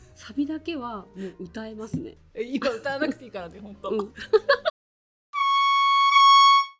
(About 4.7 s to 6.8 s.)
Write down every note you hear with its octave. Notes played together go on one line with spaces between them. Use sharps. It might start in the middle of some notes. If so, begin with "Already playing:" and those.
C#6
C#6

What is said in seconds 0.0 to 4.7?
サビだけはもう歌えますね。今歌わなくていいからね本当、うん、